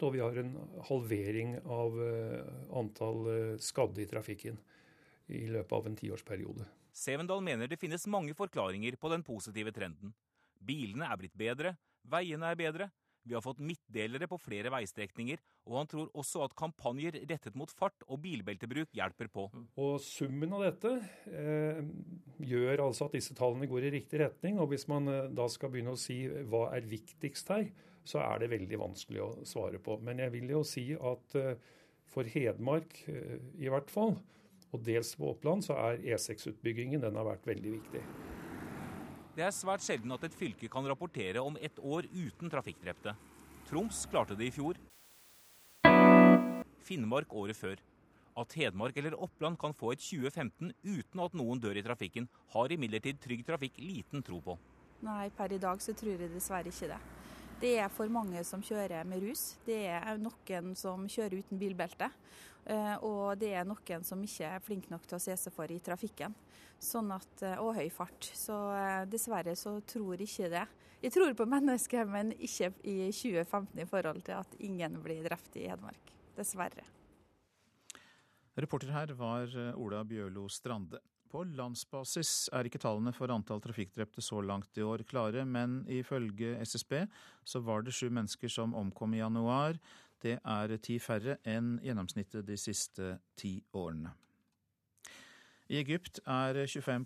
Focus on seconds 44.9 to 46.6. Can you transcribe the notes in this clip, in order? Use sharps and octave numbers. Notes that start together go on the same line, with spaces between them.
F#3 B3 D4 E4